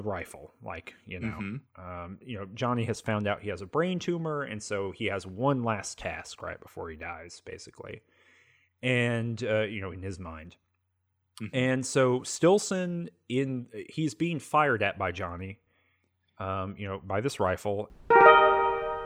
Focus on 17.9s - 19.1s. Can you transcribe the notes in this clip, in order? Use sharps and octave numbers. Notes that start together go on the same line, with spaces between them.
A#4
G4
A#4
D#5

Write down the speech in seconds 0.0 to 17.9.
a rifle, like you know mhm. um, you know, Johnny has found out he has a brain tumor, and so he has one last task right before he dies, basically, and uh, you know, in his mind. Mhm. And so Stilson, in he's being fired at by Johnny, um, you know, by this rifle,